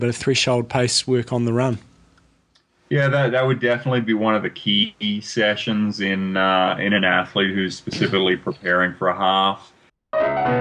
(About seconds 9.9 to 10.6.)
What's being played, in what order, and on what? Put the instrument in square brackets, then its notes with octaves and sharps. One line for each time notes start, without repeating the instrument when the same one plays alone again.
[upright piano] D#5
C#2 E5
F#5
B2 B3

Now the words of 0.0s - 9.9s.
bit of threshold pace work on the run? Yeah, that, that would definitely be one of the key sessions in uh, in an athlete who's specifically preparing for a half.